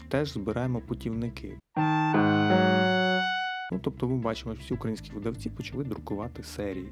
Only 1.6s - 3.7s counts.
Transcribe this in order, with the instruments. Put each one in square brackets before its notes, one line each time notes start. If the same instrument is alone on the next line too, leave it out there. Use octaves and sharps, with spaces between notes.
[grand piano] D#3 [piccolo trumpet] A5
[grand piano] G#2 [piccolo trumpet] F#5
[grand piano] F#3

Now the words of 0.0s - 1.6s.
Теж збираємо путівники.